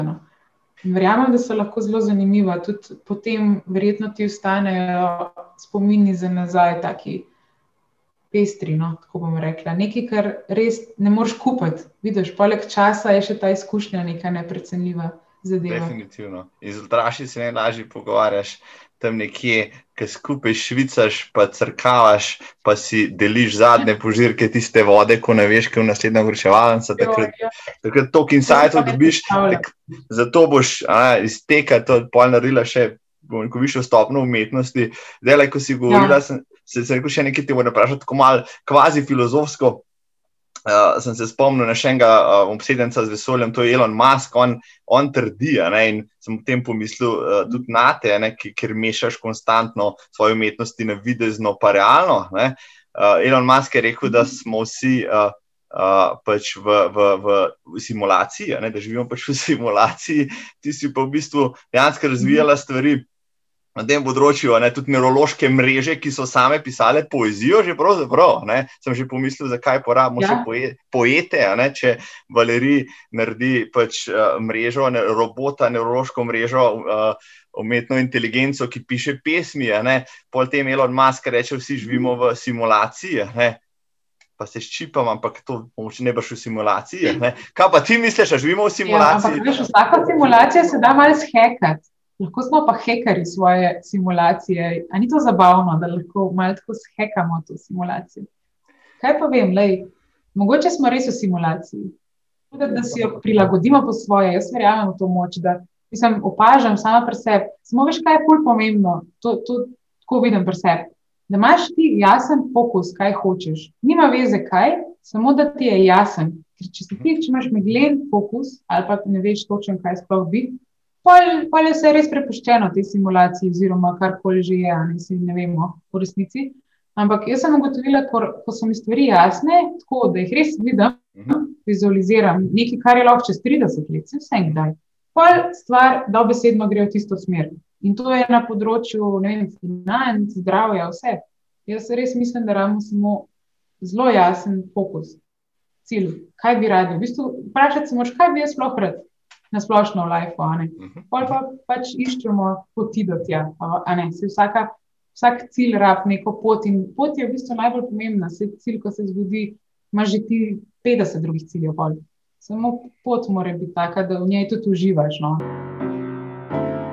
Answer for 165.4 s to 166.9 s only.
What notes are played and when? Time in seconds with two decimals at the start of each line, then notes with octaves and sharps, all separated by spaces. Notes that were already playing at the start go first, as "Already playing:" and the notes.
Already playing: F#1 F#2 F#3 B3 D4
165.80 C2 C3 F#3
166.50 F#2 D3 A3 C4 E4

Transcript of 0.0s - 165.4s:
No. Verjamem, da so lahko zelo zanimiva, tudi potem verjetno ti ostanejo spomini za nazaj, taki pestri, no, tako bom rekla. Nekaj, kar res ne moreš kupiti. Vidiš, poleg časa je še ta izkušnja nekaj neprecenljiva. Zadeva. Definitivno. In z odrašči se najlažje pogovarjaš tam nekje, ki skupaj švicaš, pa crkavaš, pa si deliš zadnje požirke tiste vode, ko ne veš, kaj je v naslednjem vrčevalniku. Takrat, takrat to, ki insajto dobiš, tak, zato boš iztekal, to pol naredila še. Ko višjo stopno umetnosti, zdaj, ko si govorila, ja. sem, se, se rekel, še nekaj ti bo vprašal, tako malo kvazi filozofsko. Uh, sem se spomnil na še enega uh, obsedenca z vesoljem, to je Elon Musk, on, on trdi. Ne, in sem v tem pomislil uh, tudi na te, ne, ki, ker mešaš konstantno svoje umetnosti na videzno, pa realno. Ne. Uh, Elon Musk je rekel, da smo vsi uh, uh, pač v, v, v simulaciji, ne, da živimo pač v simulaciji, ti si pa v bistvu dejansko razvijala stvari na tem področju, ne, tudi nevrološke mreže, ki so same pisale poezijo, že pravzaprav. Ne, sem že pomislil, zakaj porabimo ja. še poe, poete. Ne, če Valerij naredi pač, uh, mrežo, ne, robota, nevrološko mrežo. Uh, Umetno inteligenco, ki piše pesmi, pol tem Elon Musk reče, vsi živimo v simulaciji, ne? pa se ščipam, ampak to pomoči ne boš v simulaciji. Ne? Kaj pa ti misliš, da živimo v simulaciji? Ja, ampak, vsaka simulacija se da malo zhekati lahko smo pa hekari svoje simulacije. Ali ni to zabavno, da lahko malo tako zhekamo to simulacijo? Kaj pa vem, lej, mogoče smo res v simulaciji. Da, da si jo prilagodimo po svoje, jaz verjamem v to moč, da sem opažam sama pri sebi. Samo veš, kaj je bolj pomembno, to, to tako vidim pri sebi. Da imaš ti jasen fokus, kaj hočeš. Nima veze, kaj, samo da ti je jasen. Ker če si ti, če imaš meglen fokus, ali pa ne veš točno, kaj sploh biti, pa je vse res prepuščeno tej simulaciji, oziroma karkoli že je, ne, si, ne vemo v resnici. Ampak jaz sem ugotovila, ko, ko so mi stvari jasne, tako da jih res vidim, mhm. vizualiziram nekaj, kar je lahko čez 30 let, vse en kdaj. Pa stvar, da obesedno gre v tisto smer. In to je na področju financ, zdravja, vse. Jaz res mislim, da imamo samo zelo jasen fokus, cilj, kaj bi radi. V bistvu, vprašati se moraš, kaj bi jaz sploh rad na splošno v life. Mhm. Pol pa pač iščemo poti do tja. Vsaka, vsak cilj rab neko pot in pot je v bistvu najbolj pomembna. Se cilj, ko se zgodi, imaš že ti 50 drugih ciljev. Pol. Samo pot mora biti taka, da v njej tudi uživaš, no?